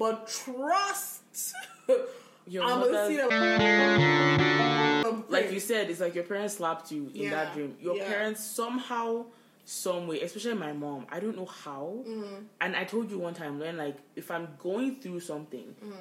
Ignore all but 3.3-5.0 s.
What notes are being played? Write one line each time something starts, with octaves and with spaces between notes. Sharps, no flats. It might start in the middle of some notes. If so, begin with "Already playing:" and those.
Already playing: A3 D5
F4
G#3 A4
C#4
D3 A#4
C#4
D3 F#4
A#3
A4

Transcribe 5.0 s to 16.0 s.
I'm like you said, it's like your parents slapped you in Yeah, that dream. Your yeah. parents somehow, some way, especially my mom. I don't know how. Mm. And I told you one time when like if I'm going through something, Mm.